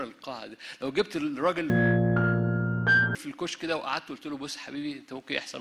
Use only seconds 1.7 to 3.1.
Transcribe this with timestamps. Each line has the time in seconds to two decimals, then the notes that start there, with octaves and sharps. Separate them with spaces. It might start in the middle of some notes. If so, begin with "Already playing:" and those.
Already playing: A#2 F3 G#6
2.16 F6
2.87 G6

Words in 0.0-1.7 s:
القاعة لو جبت الراجل